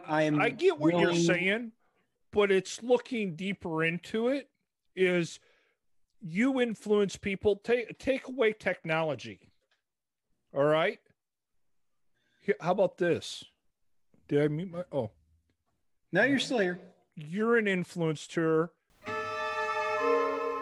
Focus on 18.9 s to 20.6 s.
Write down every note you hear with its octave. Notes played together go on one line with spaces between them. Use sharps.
A4 D#5 G#5 D6
C#4 A#4 C6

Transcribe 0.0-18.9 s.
I am. I get what you're saying, but it's looking deeper into it. Is you influence people? Take take away technology. All right. How about this? Did I mute my? Oh, now you're still here. you're an influencer